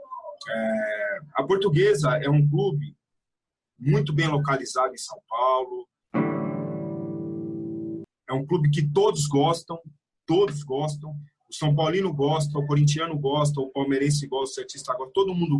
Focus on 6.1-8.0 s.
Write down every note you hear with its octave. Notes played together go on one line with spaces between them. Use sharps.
F#2 A2 D3 E3 G3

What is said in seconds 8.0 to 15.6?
é um clube que todos gostam, todos gostam. O São Paulino gosta, o corintiano gosta, o palmeirense gosta, o Sertista gosta, todo mundo